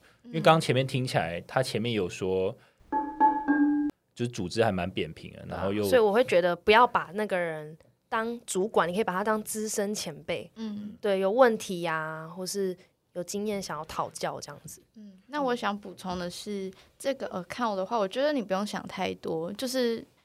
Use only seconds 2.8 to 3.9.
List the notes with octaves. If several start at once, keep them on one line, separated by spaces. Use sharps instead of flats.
D#4
D#4
D4